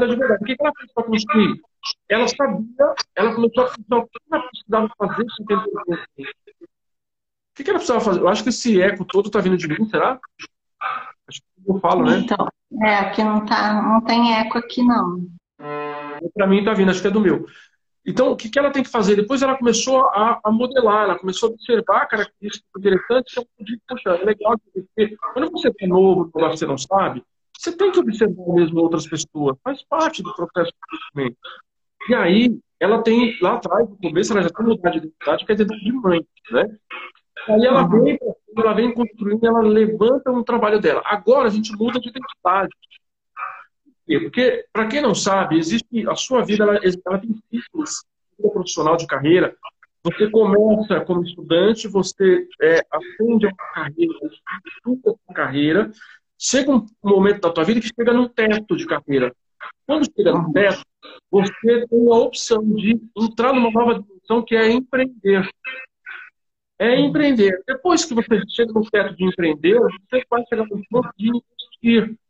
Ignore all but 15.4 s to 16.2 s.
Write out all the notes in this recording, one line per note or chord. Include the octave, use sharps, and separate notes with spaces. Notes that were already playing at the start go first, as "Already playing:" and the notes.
D3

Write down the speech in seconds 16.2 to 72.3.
Para mim está vindo, acho que é do meu. Então, o que, que ela tem que fazer? Depois ela começou a, a modelar, ela começou a observar características interessantes que eu podia, poxa, é legal, porque quando você é novo, no lugar que você não sabe, você tem que observar mesmo outras pessoas, faz parte do processo de crescimento. E aí, ela tem, lá atrás, no começo, ela já tem mudado de identidade, que é identidade de mãe, né? Aí ela uhum. vem, ela vem construindo, ela levanta um trabalho dela. Agora a gente muda de identidade. Porque, para quem não sabe, existe a sua vida, ela, ela tem ciclos profissional de carreira. Você começa como estudante, você é, aprende a carreira, estuda a carreira, chega um momento da tua vida que chega num teto de carreira. Quando chega no teto, você tem a opção de entrar numa nova dimensão que é empreender. É empreender. Depois que você chega no teto de empreender, você vai chegar no ponto de investir